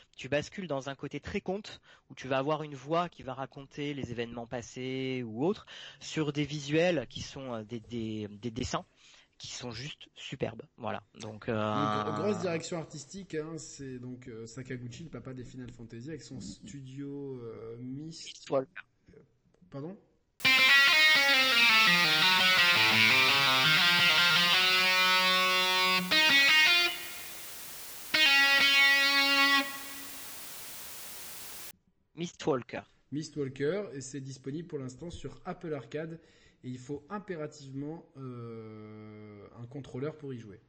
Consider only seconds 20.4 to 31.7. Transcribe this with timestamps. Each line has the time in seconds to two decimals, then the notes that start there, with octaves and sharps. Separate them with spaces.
20.45 C4
20.59 C4
20.69 C#4
20.87 F4
20.92 D#4
21.16 C#4
21.33 C4
21.52 A#3
21.69 A3
21.87 F3
22.04 D#3
22.22 F#3
22.40 F#3
22.58 F3
22.76 A2
22.93 A2
23.10 C3
23.29 C#3
23.47 C3
23.64 D#3
23.77 F#3
23.81 F3
24.00 F3
24.10 D#3
24.17 F3
24.30 D#3
24.35 F3
24.53 F#3
26.12 D#4
26.30 C#4
26.48 D#4
26.66 F4
28.15 D#4
28.26 C#4
28.61 C#4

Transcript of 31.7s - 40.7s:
Mistwalker. Mistwalker, et c'est disponible pour l'instant sur Apple Arcade, et il faut impérativement euh, un contrôleur pour y jouer.